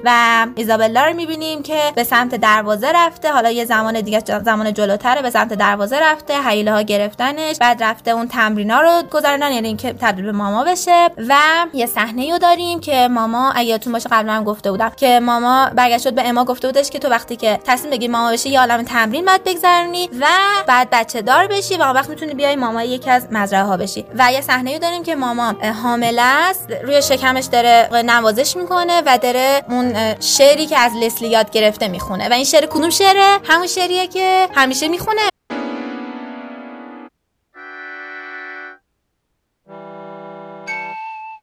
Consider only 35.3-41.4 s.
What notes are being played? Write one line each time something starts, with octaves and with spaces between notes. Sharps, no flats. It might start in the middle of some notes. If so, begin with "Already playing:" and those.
A#3 B3 C#4 D4 E4 G#4
D4 F#4 B4 D5 E5 G5
E3 G3
A5 G6 C#7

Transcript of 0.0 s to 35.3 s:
و ایزابلا رو می‌بینیم که به سمت دروازه رفته. حالا یه زمان دیگه زمان جلوتره به سمت دروازه رفته. حیله ها گرفتنش بعد رفته اون تمرینا رو گذارنن یعنی اینکه تبدیل به ماما بشه. و یه صحنه رو داریم که ماما اگه باشه قبلا هم گفته بودم که ماما برگشت شد به اما گفته بودش که تو وقتی که تصمیم بگیری ماما بشی یه عالم تمرین بعد بگذرونی و بعد بچه دار بشی و وقت می‌تونی بیای ماما یکی از مزرعه ها بشی. و یه صحنه داریم که ماما حامله است. روی شکمش داره نوازش می‌کنه و داره اون شعری که از لسلی یاد گرفته می‌خونه. و این شعر کدوم شعره؟ همون شعریه که همیشه می‌خونه.